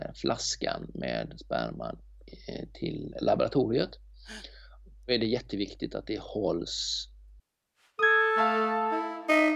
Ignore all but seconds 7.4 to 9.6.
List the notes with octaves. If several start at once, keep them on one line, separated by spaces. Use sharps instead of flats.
A4 D#6 G#6
A3 F5 A5 F6
E4
D#4 E5